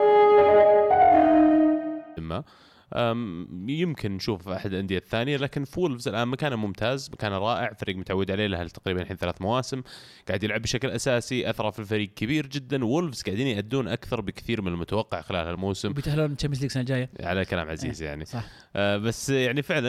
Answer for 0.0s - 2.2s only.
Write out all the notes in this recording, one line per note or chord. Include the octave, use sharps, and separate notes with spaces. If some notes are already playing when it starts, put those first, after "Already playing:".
Already playing: G#4 D5
D5
D#5
F#5
F5
D#4 E5